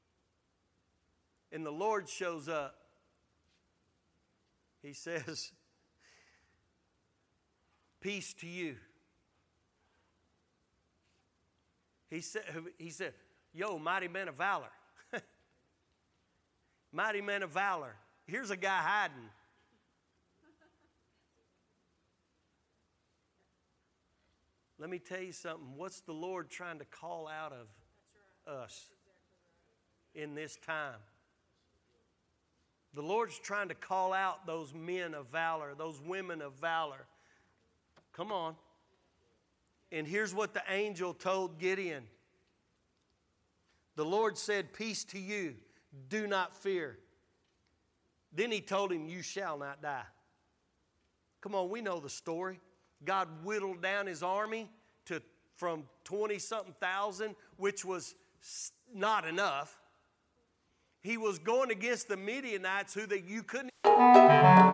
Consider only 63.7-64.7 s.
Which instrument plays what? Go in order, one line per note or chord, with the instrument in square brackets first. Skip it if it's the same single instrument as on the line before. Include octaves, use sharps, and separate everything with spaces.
[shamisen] G#4 A#4 G#5
[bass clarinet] B3
[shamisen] G4 E5
[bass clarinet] D3
F#3
[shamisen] D4 A4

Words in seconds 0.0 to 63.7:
And the Lord shows up. He says, Peace to you. He said, he said Yo, mighty man of valor. mighty man of valor. Here's a guy hiding. Let me tell you something. What's the Lord trying to call out of us in this time? The Lord's trying to call out those men of valor, those women of valor. Come on. And here's what the angel told Gideon The Lord said, Peace to you, do not fear. Then he told him, You shall not die. Come on, we know the story. God whittled down his army to from 20 something thousand, which was not enough. He was going against the Midianites who they, you couldn't